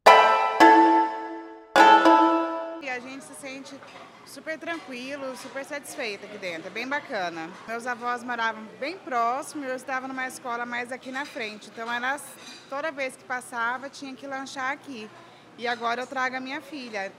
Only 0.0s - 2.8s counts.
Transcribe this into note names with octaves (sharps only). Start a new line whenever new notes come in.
A4 E5 G5 B5
E4 A4
G#3 E4 A4
E4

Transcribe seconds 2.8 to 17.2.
e a gente se sente super tranquilo, super satisfeita aqui dentro. É bem bacana. Meus avós moravam bem próximo e eu estava numa escola mais aqui na frente. Então, elas, toda vez que passava, tinha que lanchar aqui. E agora eu trago a minha filha.